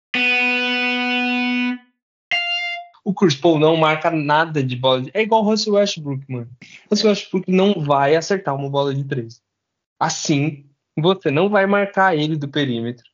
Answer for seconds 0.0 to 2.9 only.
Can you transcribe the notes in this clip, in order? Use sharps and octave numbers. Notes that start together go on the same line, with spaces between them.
B3
F5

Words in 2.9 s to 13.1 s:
O Chris Paul não marca nada de bola. De... É igual o Russell Westbrook, mano. O Russell Westbrook não vai acertar uma bola de três. Assim, você não vai marcar ele do perímetro.